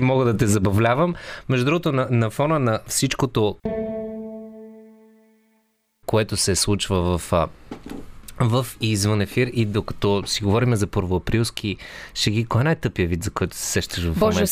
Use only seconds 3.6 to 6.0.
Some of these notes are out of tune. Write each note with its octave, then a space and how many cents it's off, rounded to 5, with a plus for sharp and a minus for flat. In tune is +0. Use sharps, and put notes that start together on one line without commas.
A3 +0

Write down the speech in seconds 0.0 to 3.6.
мога да те забавлявам. Между другото, на, на фона на всичкото,